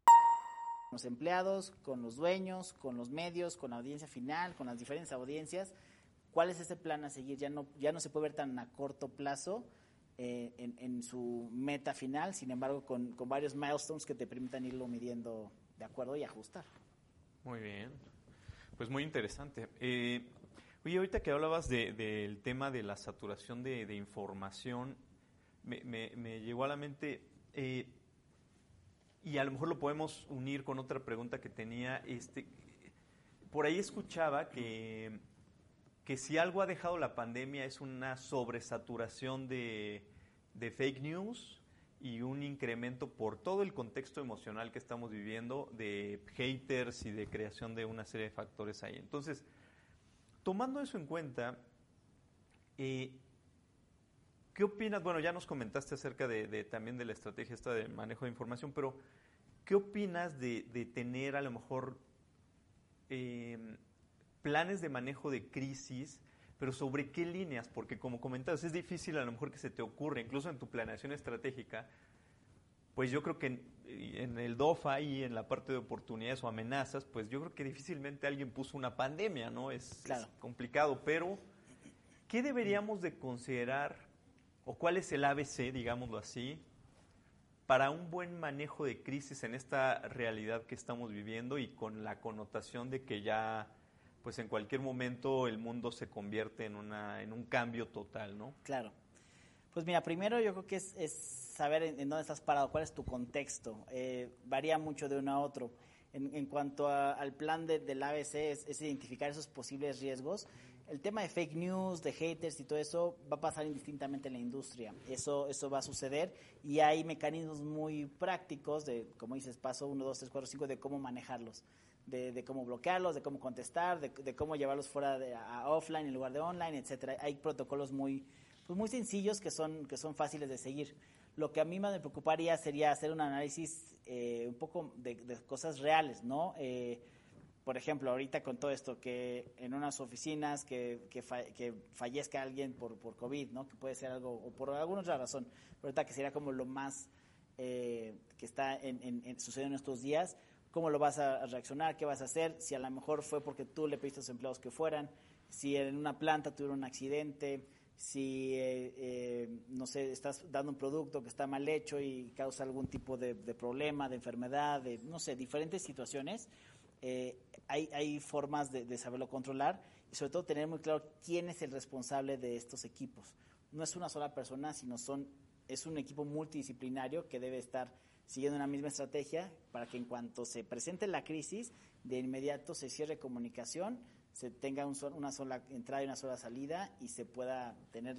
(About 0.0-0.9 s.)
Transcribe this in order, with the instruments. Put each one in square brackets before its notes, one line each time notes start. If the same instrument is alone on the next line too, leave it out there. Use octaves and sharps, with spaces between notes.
[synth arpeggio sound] A#5